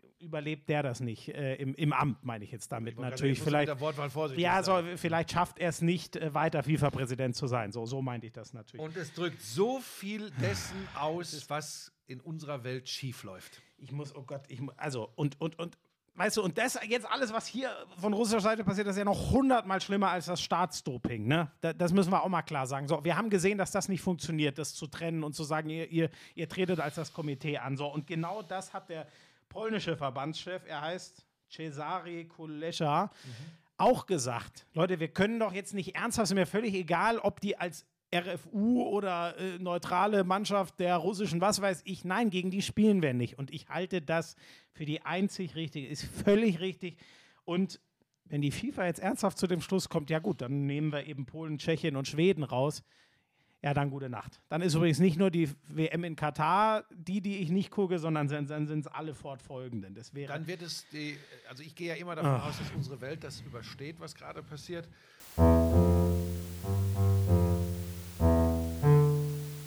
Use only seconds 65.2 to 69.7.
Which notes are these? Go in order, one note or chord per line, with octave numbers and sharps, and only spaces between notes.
E2
F2
G2
G2
F2
E2
D3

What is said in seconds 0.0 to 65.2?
überlebt der das nicht äh, im, im Amt, meine ich jetzt damit natürlich. Ich muss Vielleicht, mit der Wortwahl vorsichtig ja, so, vielleicht schafft er es nicht, äh, weiter FIFA-Präsident zu sein. So, so meinte ich das natürlich. Und es drückt so viel dessen aus, was in unserer Welt schiefläuft. Ich muss, oh Gott, ich mu- also und und und weißt du, und das jetzt alles, was hier von russischer Seite passiert, das ist ja noch hundertmal schlimmer als das Staatsdoping, ne? Da, das müssen wir auch mal klar sagen. So, wir haben gesehen, dass das nicht funktioniert, das zu trennen und zu sagen, ihr, ihr, ihr tretet als das Komitee an. So, und genau das hat der polnische Verbandschef, er heißt Cesare Kulesza, auch gesagt. Leute, wir können doch jetzt nicht ernsthaft, ist mir völlig egal, ob die als RFU oder äh, neutrale Mannschaft der russischen, was weiß ich. Nein, gegen die spielen wir nicht. Und ich halte das für die einzig richtige, ist völlig richtig. Und wenn die FIFA jetzt ernsthaft zu dem Schluss kommt, ja gut, dann nehmen wir eben Polen, Tschechien und Schweden raus. Ja, dann gute Nacht. Dann ist übrigens nicht nur die WM in Katar die, die ich nicht gucke, sondern dann sind es alle fortfolgenden. Das wäre Dann wird es die, also ich gehe ja immer davon aus, dass unsere Welt das übersteht, was gerade passiert.